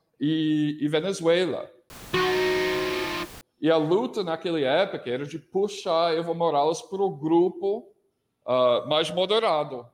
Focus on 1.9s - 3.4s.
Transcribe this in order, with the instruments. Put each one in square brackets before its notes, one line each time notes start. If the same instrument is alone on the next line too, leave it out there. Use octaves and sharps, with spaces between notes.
[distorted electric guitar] F3 D#4 [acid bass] F#4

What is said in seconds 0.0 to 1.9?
e, e Venezuela.